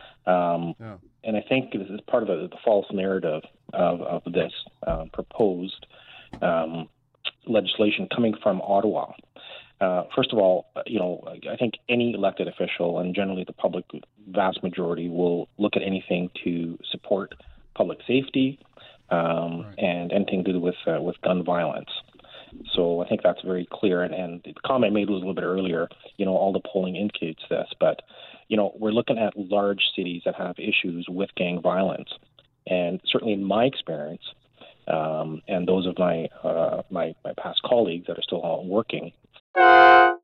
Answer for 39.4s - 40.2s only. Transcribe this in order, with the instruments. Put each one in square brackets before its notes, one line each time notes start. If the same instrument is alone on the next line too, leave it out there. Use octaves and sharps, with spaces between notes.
[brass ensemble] F4 G#4 A#4 C5 F#5